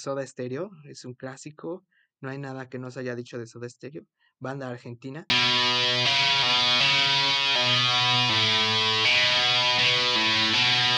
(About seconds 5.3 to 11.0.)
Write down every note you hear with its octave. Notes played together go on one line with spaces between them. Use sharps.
B2
C#3
B2
C#3
B2
A2
B2
B2
A2
B2